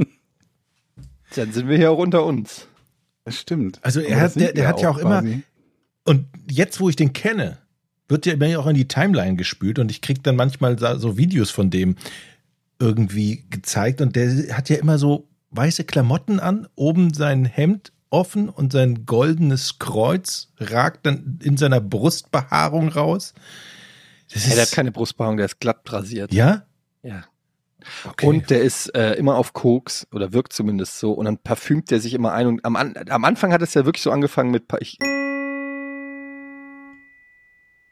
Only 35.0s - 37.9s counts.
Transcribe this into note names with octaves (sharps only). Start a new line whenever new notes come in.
C#4 B6 D#7